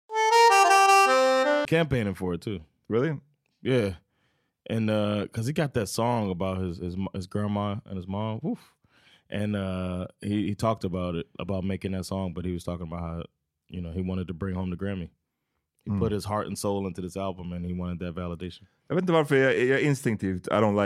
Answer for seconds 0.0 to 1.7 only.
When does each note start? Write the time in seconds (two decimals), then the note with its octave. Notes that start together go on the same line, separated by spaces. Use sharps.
0.12 A4
0.31 A#4
0.50 G4
0.64 F4
0.69 G4
0.87 G4
1.07 C4
1.45 D4